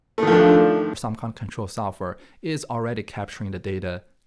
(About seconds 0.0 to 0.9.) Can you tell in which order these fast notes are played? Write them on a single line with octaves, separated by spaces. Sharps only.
A3 D#3 F3 D4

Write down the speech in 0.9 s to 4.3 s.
some kind of control software is already capturing the data